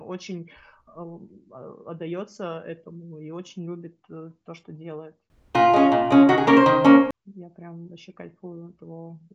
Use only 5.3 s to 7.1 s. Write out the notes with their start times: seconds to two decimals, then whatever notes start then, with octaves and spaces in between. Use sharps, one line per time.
5.55 A#2 F4
5.73 G#3 C#4
5.92 A#2
6.10 G#3 C#4
6.29 D#3 F#4
6.38 G#4
6.47 A#3 C#4 A#4
6.57 C5
6.66 D#3
6.84 A#3 C#4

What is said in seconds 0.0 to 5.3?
Очень отдается этому и очень любит то, что делает.